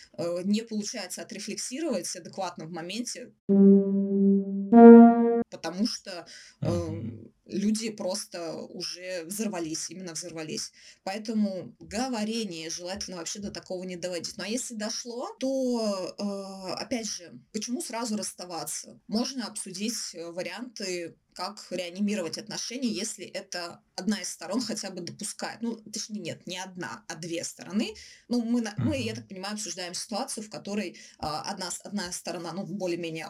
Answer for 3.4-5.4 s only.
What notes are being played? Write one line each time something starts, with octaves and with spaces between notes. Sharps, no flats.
G3
G3
A#3